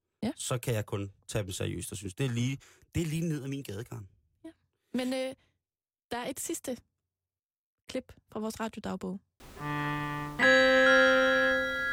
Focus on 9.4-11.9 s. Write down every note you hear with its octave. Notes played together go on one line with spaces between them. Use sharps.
D3
C4 G#6 B6
F6